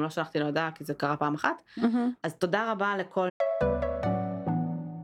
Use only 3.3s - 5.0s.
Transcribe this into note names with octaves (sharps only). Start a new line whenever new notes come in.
C#5 E5
D2 C#3 G3 B3 B4 D5
C#5 E5
A2 F#3 C#4 D5 F#5
A2 E3 B3 D4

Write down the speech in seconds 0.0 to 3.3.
לא שלחתי לה הודעה כי זה קרה פעם אחת מהמם. אז תודה רבה לכל